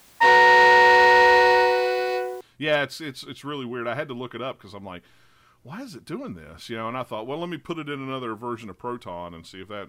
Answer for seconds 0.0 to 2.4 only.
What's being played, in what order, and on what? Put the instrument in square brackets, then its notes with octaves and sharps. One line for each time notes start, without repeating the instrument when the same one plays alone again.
[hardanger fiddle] F#4 B4 [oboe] A#5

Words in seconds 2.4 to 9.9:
yeah, it's it's it's really weird. I had to look it up because I'm like, why is it doing this? You know, and I thought, well, let me put it in another version of Proton and see if that.